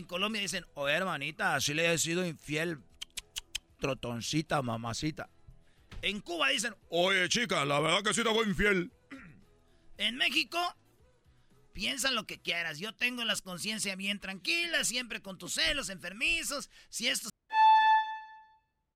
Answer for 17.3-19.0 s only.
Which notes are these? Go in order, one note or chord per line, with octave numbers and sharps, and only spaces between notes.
A5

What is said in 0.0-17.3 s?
Colombia dicen, oye hermanita, sí le he sido infiel. Trotoncita, mamacita. En Cuba dicen, Oye, chica, la verdad que sí te fue infiel. En México, piensa lo que quieras. Yo tengo las conciencias bien tranquilas, siempre con tus celos enfermizos. Si esto